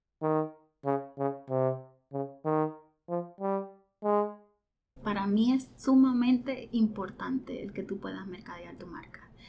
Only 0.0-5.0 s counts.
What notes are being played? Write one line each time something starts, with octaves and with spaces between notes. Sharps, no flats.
D#3
C#3
C#3
C3
C#3
D#3
F3
G3
G#3